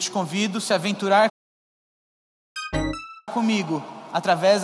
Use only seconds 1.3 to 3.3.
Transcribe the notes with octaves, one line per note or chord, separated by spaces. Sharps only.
D#6 G6 D#7
G1 D#3 C#4 D#4 B6
E6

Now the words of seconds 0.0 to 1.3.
te convido a se aventurar